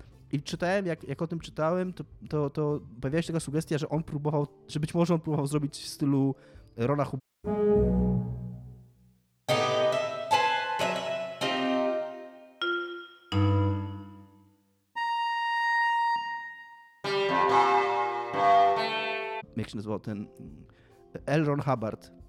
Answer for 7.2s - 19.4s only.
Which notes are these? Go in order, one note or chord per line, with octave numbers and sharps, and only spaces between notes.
G#3
B1 B2
A2 B3 D#4 G4
E5
B4 C5 G#5 A5
F#3 B4 D#5 E5
E5
C4 D#4 F4 G4
F4
G2 D#4
A#5
G3
F2
A#2
G2
A3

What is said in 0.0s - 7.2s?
I czytałem, jak, jak o tym czytałem, to, to, to pojawiła się taka sugestia, że on próbował, że być może on próbował zrobić w stylu Rona,